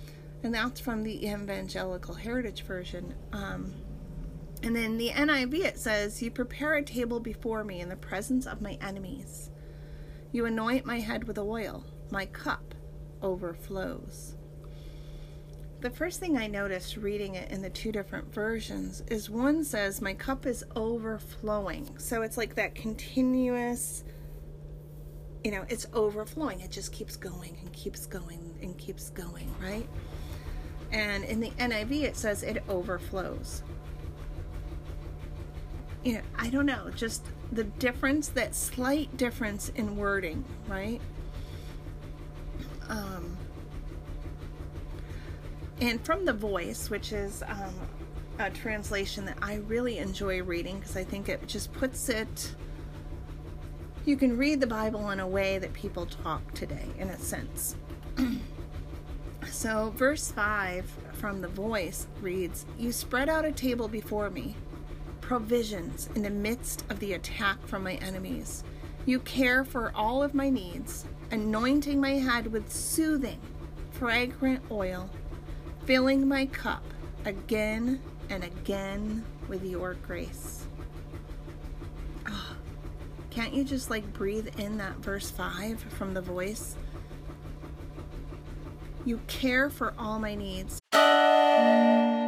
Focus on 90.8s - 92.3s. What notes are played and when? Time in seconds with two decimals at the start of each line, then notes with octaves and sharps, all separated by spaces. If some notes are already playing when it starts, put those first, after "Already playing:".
90.93 D4 D#5 E5 F#5 D#6
91.53 A#3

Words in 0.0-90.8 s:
And that's from the Evangelical Heritage Version. Um, and then the NIV it says, You prepare a table before me in the presence of my enemies. You anoint my head with oil. My cup overflows. The first thing I noticed reading it in the two different versions is one says, My cup is overflowing. So it's like that continuous, you know, it's overflowing. It just keeps going and keeps going and keeps going, right? And in the NIV, it says it overflows. You know, I don't know, just the difference, that slight difference in wording, right? Um, and from the voice, which is um, a translation that I really enjoy reading because I think it just puts it. You can read the Bible in a way that people talk today, in a sense. so, verse 5 from the voice reads You spread out a table before me, provisions in the midst of the attack from my enemies. You care for all of my needs, anointing my head with soothing, fragrant oil, filling my cup again and again with your grace. Oh, can't you just like breathe in that verse 5 from the voice? You care for all my needs.